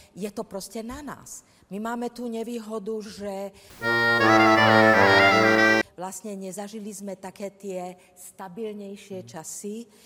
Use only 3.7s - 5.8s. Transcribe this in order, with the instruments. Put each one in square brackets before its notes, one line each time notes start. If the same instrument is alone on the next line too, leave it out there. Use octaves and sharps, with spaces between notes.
[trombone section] A#2 [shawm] A#4
[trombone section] A2 [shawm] C#5
[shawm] E5
F5
E5
[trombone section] A2 [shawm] D5
[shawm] A#4
A4
[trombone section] G2 [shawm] G4
[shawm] C#5
A#4
F5
[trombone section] A2 [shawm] E5
[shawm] G4
G4